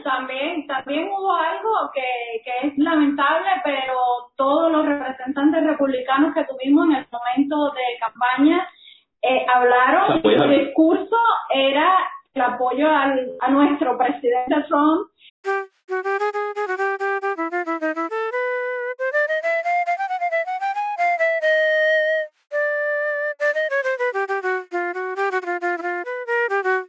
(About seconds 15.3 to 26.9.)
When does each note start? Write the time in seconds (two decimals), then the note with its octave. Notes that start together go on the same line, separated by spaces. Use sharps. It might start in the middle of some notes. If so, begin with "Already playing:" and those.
15.45 G4
15.89 F#4
16.04 G4
16.19 G#4
16.33 G#4
16.55 G#4
16.68 F#4
16.78 G4
16.99 G4
17.22 G4
17.37 E4
17.51 F4
17.66 E4
17.81 D#4
17.95 E4
18.10 A4
18.32 B4
18.99 C5
19.13 D5
19.28 D#5
19.43 E5
19.64 F5
19.86 F5
19.98 G5
20.09 F#5
20.20 F5
20.31 E5
20.46 F#5
20.60 G5
20.75 G#5
20.98 F5
21.19 E5
21.41 D#5
22.52 D5
23.40 D5
23.54 D#5
23.70 C#5
23.84 C5
23.99 B4
24.14 G4
24.28 G4
24.43 F#4
24.72 F4
24.94 F#4
25.16 G4
25.31 F#4
25.42 F#4
25.46 F4
25.61 F4
25.78 E4
25.82 F4
26.05 B4
26.27 A#4
26.49 G4
26.64 F#4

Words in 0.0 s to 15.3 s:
también. También hubo algo que, que es lamentable, pero todos los representantes republicanos que tuvimos en el momento de campaña eh, hablaron, su discurso era el apoyo al, a nuestro presidente Trump